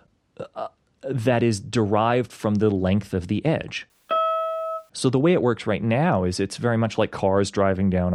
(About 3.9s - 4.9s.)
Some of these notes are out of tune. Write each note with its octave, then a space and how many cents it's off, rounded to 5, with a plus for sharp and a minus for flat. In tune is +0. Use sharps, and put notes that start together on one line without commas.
E5 -30